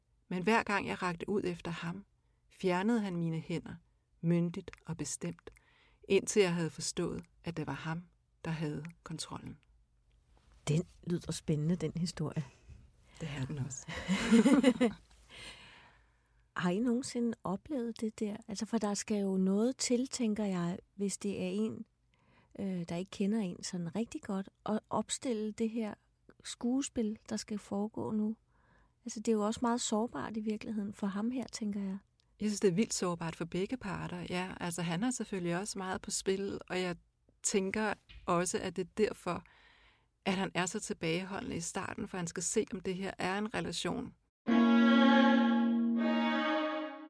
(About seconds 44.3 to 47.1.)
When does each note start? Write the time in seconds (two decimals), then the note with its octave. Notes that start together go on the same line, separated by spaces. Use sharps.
44.48 A#3 C#4 E4
45.98 C#4 D#4